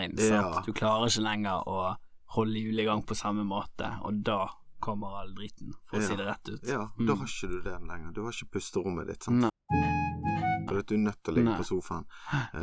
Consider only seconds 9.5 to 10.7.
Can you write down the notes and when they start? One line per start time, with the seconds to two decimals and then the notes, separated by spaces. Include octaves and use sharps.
9.70 E1 E2 D3 A3 D4 G#5
10.24 G#1 G#2 E3 G#5
10.41 F#5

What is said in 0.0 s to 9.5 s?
inn, Ja. Du klarer ikke lenger å holde hjulet i gang på samme måte, og da kommer all driten, for å si det rett ut. Ja, da har ikke du det lenger. Du har ikke pusterommet ditt, sant? Nei.